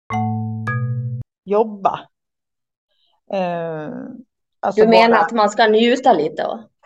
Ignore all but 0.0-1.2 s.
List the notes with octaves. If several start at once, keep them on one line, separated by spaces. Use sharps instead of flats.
A2 A3 F#5
B2 G#6